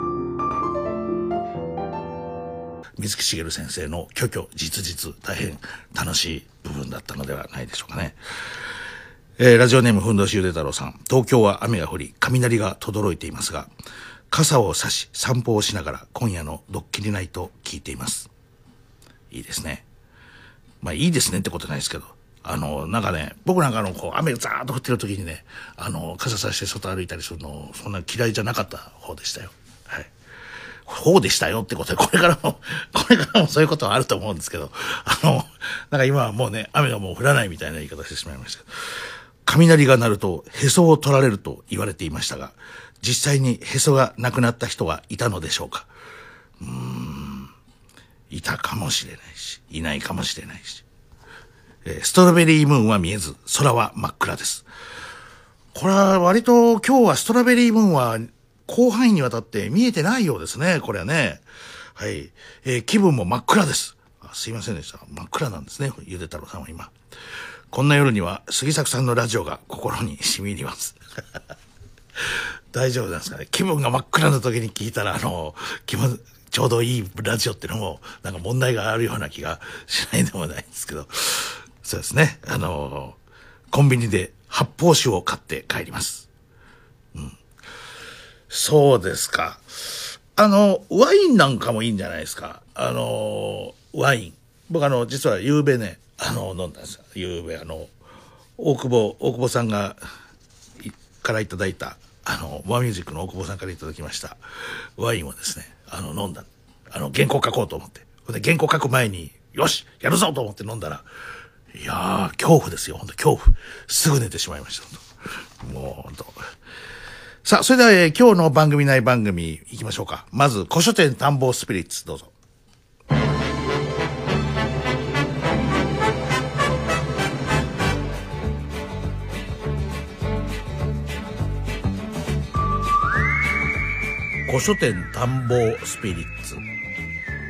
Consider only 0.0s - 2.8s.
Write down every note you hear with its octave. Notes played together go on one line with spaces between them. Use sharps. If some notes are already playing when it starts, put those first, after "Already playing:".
Already playing: D2 C3 F3 D6
C3
D2 D6
D6
F3 C6
D5
A3 E5
F3
G3 F5
E2
G3 G5
A5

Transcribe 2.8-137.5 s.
水木しげる先生の虚々実実、大変楽しい部分だったのではないでしょうかね。えーラジオネームふんどしゆで太郎さん。東京は雨が降り、雷が轟いていますが、傘を差し散歩をしながら今夜のドッキリナイト聞いています。いいですね。まあいいですねってことないですけど。あの、なんかね、僕なんかの、こう、雨がザーッと降ってる時にね、あの、傘さして外歩いたりするの、そんな嫌いじゃなかった方でしたよ。はい。方でしたよってことで、これからも、これからもそういうことはあると思うんですけど、あの、なんか今はもうね、雨がもう降らないみたいな言い方してしまいました、雷が鳴るとへそを取られると言われていましたが、実際にへそがなくなった人はいたのでしょうか？うーん、いたかもしれないし、いないかもしれないし。ストロベリームーンは見えず、空は真っ暗です。これは割と今日はストロベリームーンは広範囲にわたって見えてないようですね、これはね。はい。えー気分も真っ暗です。すいませんでした。真っ暗なんですね、ゆで太郎さんは今。こんな夜には杉作さんのラジオが心に染み入ります。大丈夫なんですかね気分が真っ暗な時に聞いたら、あの、気分、ちょうどいいラジオっていうのも、なんか問題があるような気がしないでもないんですけど。そうですね。あの、コンビニで発泡酒を買って帰ります。うん。そうですか。あの、ワインなんかもいいんじゃないですか。あの、ワイン。僕あの、実は夕べね、あの、飲んだんですよ。夕べあの、大久保、大久保さんが、からいただいた、あの、モアミュージックの大久保さんからいただきました、ワインをですね、あの、飲んだ。あの、原稿書こうと思って。で、原稿書く前に、よしやるぞと思って飲んだら、いやー、恐怖ですよ、本当恐怖。すぐ寝てしまいました、もう、本当さあ、それでは、えー今日の番組内番組行きましょうか。まず、古書店探訪スピリッツ、どうぞ。古書店探訪スピリッツ。